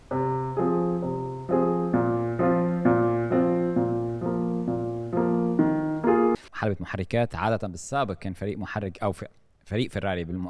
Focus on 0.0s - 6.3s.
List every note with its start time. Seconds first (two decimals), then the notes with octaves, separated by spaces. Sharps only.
0.11 C3
0.57 F3 C4 G#4
1.02 C3
1.49 F3 C4 G#4
1.93 A#2
2.39 F3 C4 F4
2.85 A#2
3.30 F3 C4 F4
3.76 A#2
4.21 F3 A#3
4.67 A#2
5.13 F3 A#3
5.59 D#3
6.04 A#3 F4 G#4